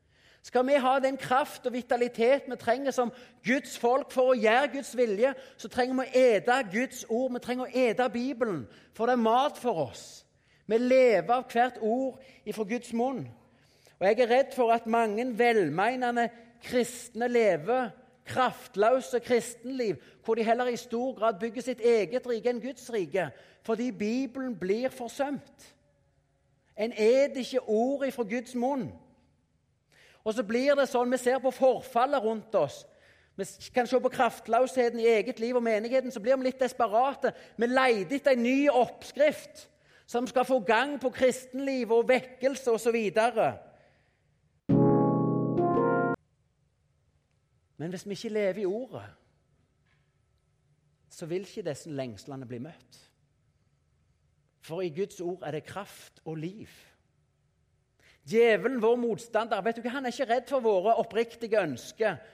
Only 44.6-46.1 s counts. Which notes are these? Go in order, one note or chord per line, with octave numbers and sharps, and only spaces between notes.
C3 E3 G#3 A#3 C#4
F4
C4 A#4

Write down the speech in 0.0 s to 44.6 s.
Skal vi ha den kraft og vitalitet vi trenger som Guds folk for å gjøre Guds vilje, så trenger vi å ete Guds ord. Vi trenger å ete Bibelen, for det er mat for oss. Vi lever av hvert ord ifra Guds munn. Og Jeg er redd for at mange velmeinende kristne lever kraftløse kristenliv, hvor de heller i stor grad bygger sitt eget rike enn Guds rike, fordi Bibelen blir forsømt. En et ikke ordet fra Guds munn. Og så blir det sånn, Vi ser på forfallet rundt oss. Vi kan se på kraftløsheten i eget liv og menigheten, så blir vi litt desperate. Vi leter etter en ny oppskrift som skal få gang på kristenliv og vekkelse osv.